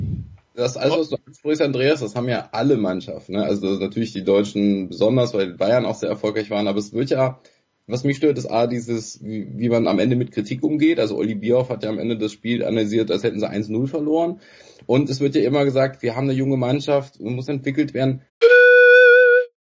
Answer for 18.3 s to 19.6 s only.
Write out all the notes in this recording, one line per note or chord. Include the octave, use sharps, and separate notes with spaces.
A#4
B4